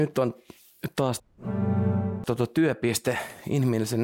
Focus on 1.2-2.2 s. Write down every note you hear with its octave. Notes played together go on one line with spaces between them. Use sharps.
G2 B2 F#3 G3 A3